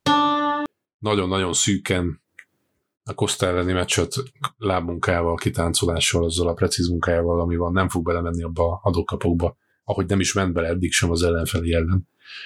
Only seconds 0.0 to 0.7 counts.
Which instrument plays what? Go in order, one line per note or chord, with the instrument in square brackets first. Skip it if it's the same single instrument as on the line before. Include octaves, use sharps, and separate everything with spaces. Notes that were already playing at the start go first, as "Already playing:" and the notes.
[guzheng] D4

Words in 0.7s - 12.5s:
nagyon-nagyon szűken a Costa elleni meccset lábmunkával, kitáncolással, azzal a precíz munkájával, ami van, nem fog belemenni abba a adókapokba, ahogy nem is ment bele eddig sem az ellenfelé ellen.